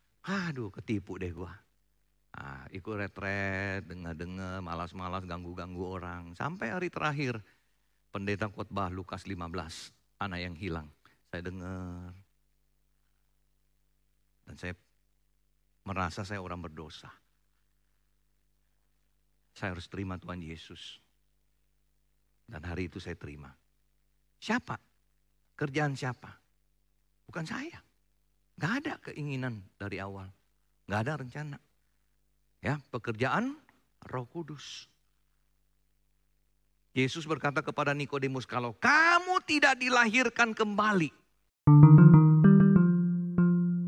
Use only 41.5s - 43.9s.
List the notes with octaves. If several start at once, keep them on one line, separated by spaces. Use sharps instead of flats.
D3
D#3
F3
D#3
G3
G3
F3
F3